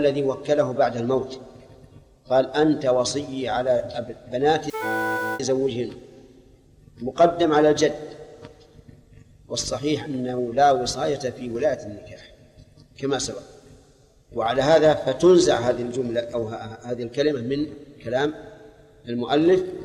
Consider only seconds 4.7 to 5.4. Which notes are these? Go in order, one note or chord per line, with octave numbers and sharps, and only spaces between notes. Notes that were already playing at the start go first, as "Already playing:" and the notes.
A4
A2 B4
A2